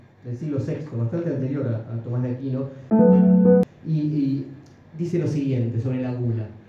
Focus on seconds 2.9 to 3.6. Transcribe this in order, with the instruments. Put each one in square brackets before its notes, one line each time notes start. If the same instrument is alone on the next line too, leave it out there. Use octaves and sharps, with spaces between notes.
[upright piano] A3
[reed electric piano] F#3 [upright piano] B3
[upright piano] B3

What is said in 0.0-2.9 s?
del siglo VI, bastante anterior a, Tomás de Aquino,